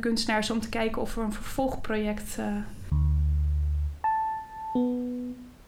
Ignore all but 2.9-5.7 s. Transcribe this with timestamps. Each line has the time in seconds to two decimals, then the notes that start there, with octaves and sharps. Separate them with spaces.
2.92 D2
4.04 A5
4.75 B3